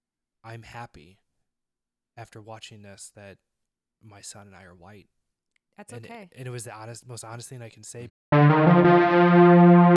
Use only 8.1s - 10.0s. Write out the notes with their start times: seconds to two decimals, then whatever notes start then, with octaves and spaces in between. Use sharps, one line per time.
8.32 D3
8.49 D#3
8.67 F3
8.84 F3